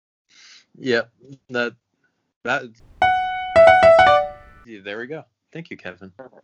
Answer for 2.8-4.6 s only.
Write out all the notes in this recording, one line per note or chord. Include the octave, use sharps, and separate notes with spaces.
F#5
E5
F#5
E5
F#5
D5